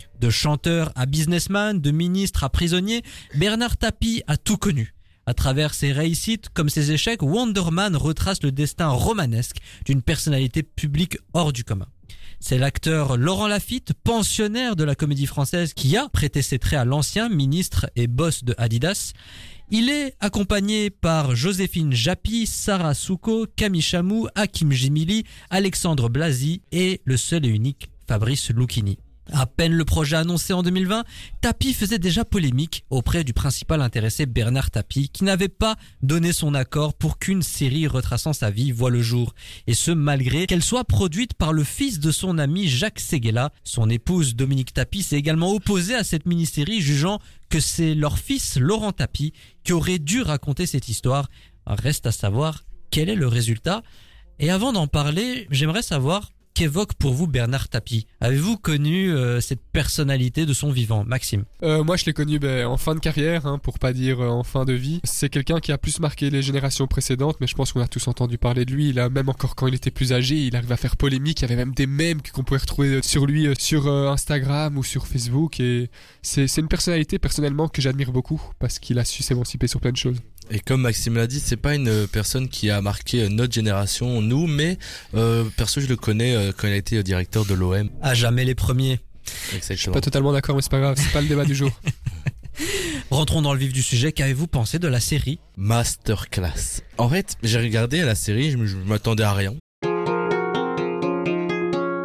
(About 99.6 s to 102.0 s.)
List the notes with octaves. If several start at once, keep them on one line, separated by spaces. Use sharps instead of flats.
F3 G#4
F3 A#4
G#4
F#4 A#4
C4 A#4
F3 G#4
F3 C#4
F3 D#4
G#4
F4
C#4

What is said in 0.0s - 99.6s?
De chanteur à businessman, de ministre à prisonnier, Bernard Tapie a tout connu. À travers ses réussites comme ses échecs, Wonder Man retrace le destin romanesque d'une personnalité publique hors du commun. C'est l'acteur Laurent Lafitte, pensionnaire de la comédie française, qui a prêté ses traits à l'ancien ministre et boss de Adidas. Il est accompagné par Joséphine Japy, Sarah Souko, Camille Chamou, Hakim Jimili, Alexandre Blasi et le seul et unique Fabrice Lucchini. À peine le projet annoncé en 2020, Tapi faisait déjà polémique auprès du principal intéressé Bernard Tapie qui n'avait pas donné son accord pour qu'une série retraçant sa vie voie le jour. Et ce malgré qu'elle soit produite par le fils de son ami Jacques Seguela. Son épouse Dominique Tapie s'est également opposée à cette mini-série jugeant que c'est leur fils Laurent Tapie qui aurait dû raconter cette histoire. Reste à savoir quel est le résultat. Et avant d'en parler, j'aimerais savoir qu'évoque pour vous Bernard Tapie? Avez-vous connu euh, cette personnalité de son vivant, Maxime? Euh, moi, je l'ai connu ben, en fin de carrière, hein, pour pas dire euh, en fin de vie. C'est quelqu'un qui a plus marqué les générations précédentes, mais je pense qu'on a tous entendu parler de lui. Il a même encore quand il était plus âgé, il arrive à faire polémique. Il y avait même des mèmes qu'on pouvait retrouver sur lui sur Instagram ou sur Facebook. Et c'est une personnalité personnellement que j'admire beaucoup parce qu'il a su s'émanciper sur plein de choses. Et comme Maxime l'a dit, c'est pas une personne qui a marqué notre génération, nous, mais euh, perso, je le connais euh, quand il a été directeur de l'OM. À jamais les premiers. Je suis Exactement. pas totalement d'accord, mais c'est pas grave. C'est pas le débat du jour. Rentrons dans le vif du sujet. Qu'avez-vous pensé de la série Masterclass? En fait, j'ai regardé la série, je m'attendais à rien.